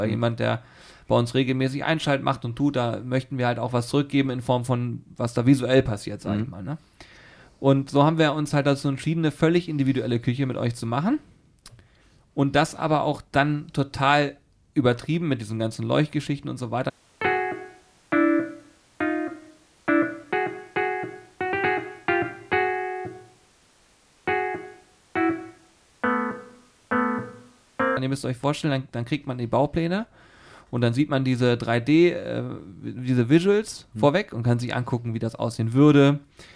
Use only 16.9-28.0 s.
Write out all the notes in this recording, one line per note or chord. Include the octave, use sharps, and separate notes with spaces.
A4
F#4 G#4
D4 E4
D#4 F4
D4 E4
F#4 G#4
F#4 G#4
F#4
G4
F#4 G#4
F4 G4
F#4 G#4
F#4 G#4
E4 F#4
A3 B3
A3 B3
A#3 C4